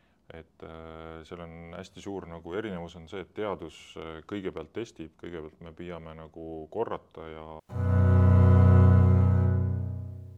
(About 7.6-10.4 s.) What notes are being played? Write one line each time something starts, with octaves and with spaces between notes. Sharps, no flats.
F#2 B2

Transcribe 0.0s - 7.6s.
et äh, seal on hästi suur nagu erinevus on see, et teadus äh, kõigepealt testib, kõigepealt me püüame nagu korrata ja